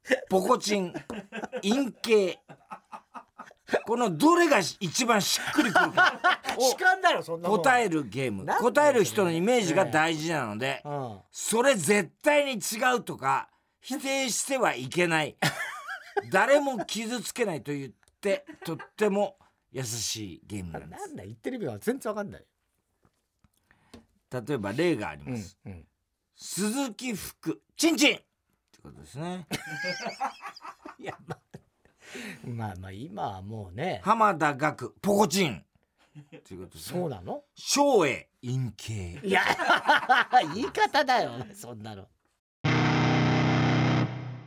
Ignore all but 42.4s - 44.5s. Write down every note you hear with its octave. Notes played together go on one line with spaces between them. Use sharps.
B2 D#3